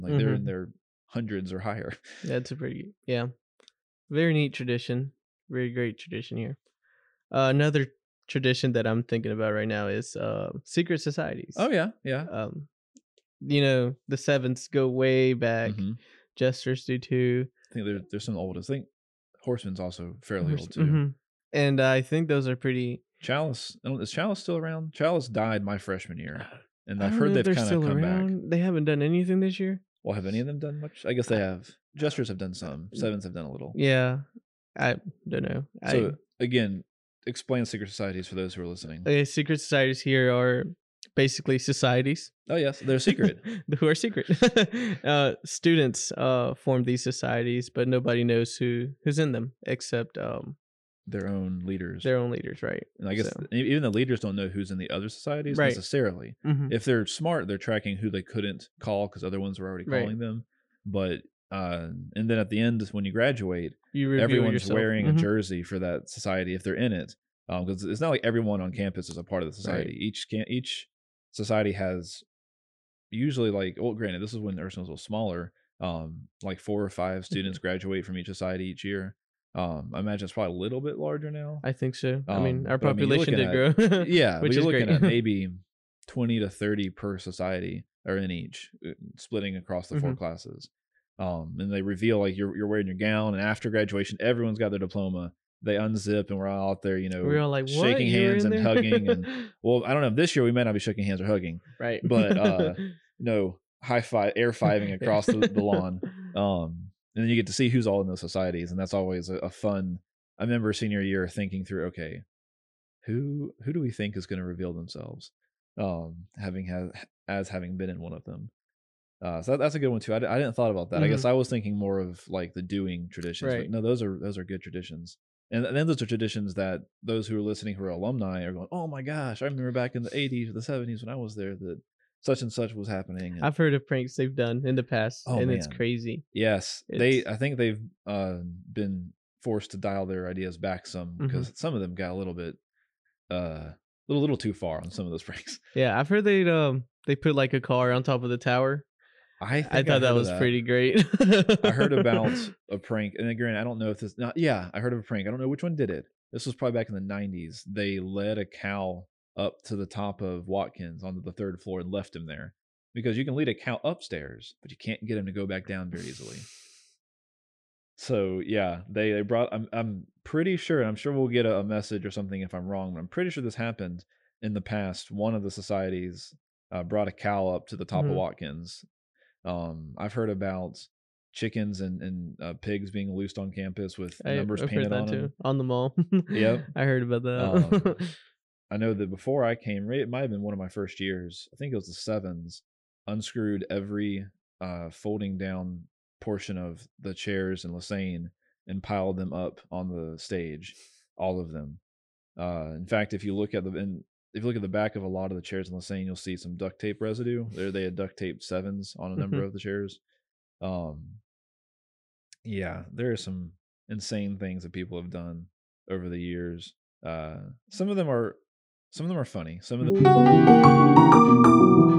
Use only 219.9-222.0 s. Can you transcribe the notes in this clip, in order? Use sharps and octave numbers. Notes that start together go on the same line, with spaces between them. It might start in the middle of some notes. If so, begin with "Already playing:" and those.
Already playing: G3
C#3
F#4
B3
G4
E3
A#3 F#5
C#3 C#6
D4
E3 A#5
A#3 D6
B2
E4 D6
F#3
E3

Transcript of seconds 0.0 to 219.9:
Like they're in Mhm. their hundreds or higher. That's a pretty yeah, very neat tradition. Very great tradition here. Uh, another tradition that I'm thinking about right now is uh, secret societies. Oh yeah, yeah. Um, you know the sevens go way back. Mhm. Jesters do too. I think there, there's some old. I think Horseman's also fairly Horse- old too. mhm. And I think those are pretty. Chalice is Chalice still around? Chalice died my freshman year, and I I've heard they've kind of come back. around. They haven't done anything this year. Well, have any of them done much? I guess they have. Jesters have done some. Sevens have done a little. Yeah, I don't know. So again, explain secret societies for those who are listening. I, okay, secret societies here are basically societies Oh yes, they're secret. who are secret. uh, students uh, form these societies, but nobody knows who who's in them except um, their own leaders. their own leaders, right? and I guess so- even the leaders don't know who's in the other societies Right. necessarily. Mhm. if they're smart, they're tracking who they couldn't call because other ones were already Right. calling them. But uh, and then at the end, when you graduate, You everyone's yourself. wearing Mhm. a jersey for that society if they're in it. Because it's not like everyone on campus is a part of the society. Right. Each can each society has usually like well, granted, this is when Erskine was smaller. Um, like four or five students graduate from each society each year. Um, I imagine it's probably a little bit larger now. I think so. I mean, Um, our but I mean, population did looking grow. yeah, which but you're is looking great. at maybe twenty to thirty per society or in each, uh, splitting across the Mm-hmm. four classes. Um, and they reveal like you're you're wearing your gown, and after graduation, everyone's got their diploma. They unzip, and we're all out there, you know, we were all like, shaking hands and there?" hugging. And well, I don't know. This year we might not be shaking hands or hugging. right, but, uh, No, high five, air fiving across the, the lawn. Um, and then you get to see who's all in those societies, and that's always a, a fun. I remember senior year thinking through, okay, who who do we think is going to reveal themselves, um, having had as having been in one of them. Uh, so that, that's a good one too. I, I didn't thought about that. I guess I was thinking more of like the doing traditions. Right. But no, those are those are good traditions. And then those are traditions that those who are listening who are alumni are going, oh my gosh, I remember back in the 80s or the 70s when I was there that such and such was happening. And I've heard of pranks they've done in the past, Oh, and it's crazy. Yes, they. I think they've uh, been forced to dial their ideas back some Mm-hmm. because some of them got a little bit, uh, little little too far on some of those pranks. Yeah, I've heard they um they put like a car on top of the tower. I I thought heard that was pretty great. I heard about a prank, and again, I don't know if this. Not, yeah, I heard of a prank. I don't know which one did it. This was probably back in the '90s. They led a cow up to the top of Watkins onto the third floor and left him there because you can lead a cow upstairs, but you can't get him to go back down very easily. so yeah, they they brought. I'm I'm pretty sure. I'm sure we'll get a, a message or something if I'm wrong. But I'm pretty sure this happened in the past. One of the societies uh, brought a cow up to the top Mhm. of Watkins. Um, I've heard about chickens and and uh, pigs being loosed on campus with I, numbers I've painted on too them. on the mall. Yep. I heard about that. Um, I know that before I came, it might have been one of my first years. I think it was the sevens. Unscrewed every uh, folding down portion of the chairs in Lesesne and piled them up on the stage, all of them. Uh, in fact, if you look at the in, if you look at the back of a lot of the chairs in Lesesne, you'll see some duct tape residue. There, they had duct tape sevens on a number Mhm. of the chairs. Um, yeah, there are some insane things that people have done over the years. Uh, some of them are some of them are funny. Some of Mm.